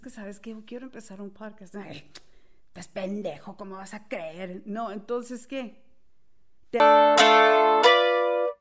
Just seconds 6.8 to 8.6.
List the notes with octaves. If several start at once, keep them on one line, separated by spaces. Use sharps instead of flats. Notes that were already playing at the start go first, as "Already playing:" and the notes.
Already playing: A3 D4 A4
A3 D4 F4 A4
F4 B4 D5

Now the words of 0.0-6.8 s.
que sabes que yo quiero empezar un podcast. Ay, estás pendejo, ¿cómo vas a creer? No, entonces, ¿qué? Te